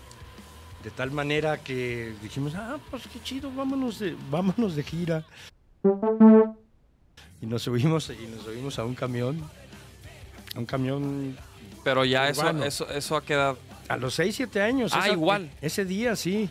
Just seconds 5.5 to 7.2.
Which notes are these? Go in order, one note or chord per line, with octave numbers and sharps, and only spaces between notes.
G3
A3
A3